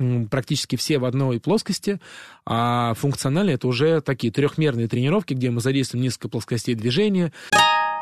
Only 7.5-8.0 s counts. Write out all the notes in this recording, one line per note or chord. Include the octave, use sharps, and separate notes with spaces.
D#5 G#5 A#5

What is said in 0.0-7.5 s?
практически все в одной плоскости, а функциональные это уже такие трехмерные тренировки, где мы задействуем несколько плоскостей движения,